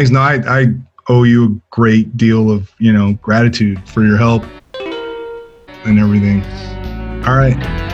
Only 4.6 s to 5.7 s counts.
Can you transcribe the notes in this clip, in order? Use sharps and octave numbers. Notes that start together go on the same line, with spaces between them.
C5
G4
E4
A#4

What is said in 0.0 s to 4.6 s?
Thanks. No, I, I owe you a great deal of, you know, gratitude for your help